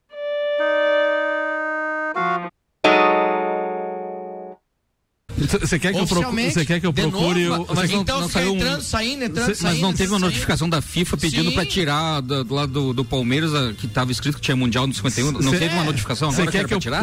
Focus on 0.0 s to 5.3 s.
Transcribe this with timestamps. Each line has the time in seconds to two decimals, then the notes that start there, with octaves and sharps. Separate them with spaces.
0.14 D5
0.60 D#4
2.15 F3 F#4 F5
2.84 F#3 G#3 D#4 A4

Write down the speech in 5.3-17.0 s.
Você quer que eu procure? Você quer que eu procure? novo, o- mas você- então fica entrando, saindo, entrando, Cê- saindo. Mas não teve uma saindo. notificação da FIFA pedindo pra tirar do, do lado do, do Palmeiras a- que tava escrito que tinha Mundial no 51? Não teve uma notificação Você agora que quer era que, eu, tirar?